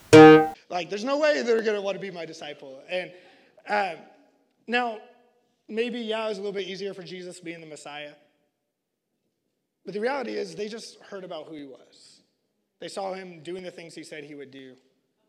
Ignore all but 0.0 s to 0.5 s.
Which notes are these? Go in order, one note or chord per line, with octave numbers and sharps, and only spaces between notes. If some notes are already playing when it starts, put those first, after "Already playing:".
D#3